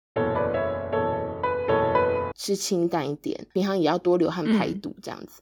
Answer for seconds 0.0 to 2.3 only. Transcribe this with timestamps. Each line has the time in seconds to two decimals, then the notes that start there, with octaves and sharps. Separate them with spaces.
0.16 F#1 E2 B2 A4 C#5
0.35 B4 D5
0.54 C#5 E5
0.92 F#1 E2 B2 A4 C#5
1.43 B4
1.68 F#1 E2 B2 A4 C#5
1.95 B4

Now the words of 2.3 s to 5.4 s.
吃清淡一点，平常也要多流汗排毒这样子。